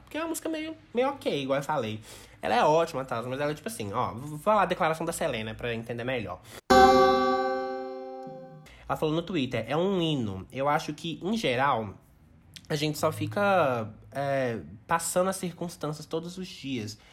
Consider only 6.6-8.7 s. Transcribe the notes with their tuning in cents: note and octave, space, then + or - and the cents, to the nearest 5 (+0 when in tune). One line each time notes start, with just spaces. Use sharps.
C4 +0 G4 -35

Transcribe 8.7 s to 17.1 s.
Ela falou no Twitter: é um hino. Eu acho que, em geral, a gente só fica é, passando as circunstâncias todos os dias.